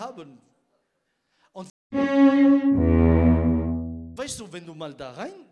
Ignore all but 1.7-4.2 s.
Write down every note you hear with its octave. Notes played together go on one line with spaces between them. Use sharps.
C#4
E2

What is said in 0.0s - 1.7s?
haben. Und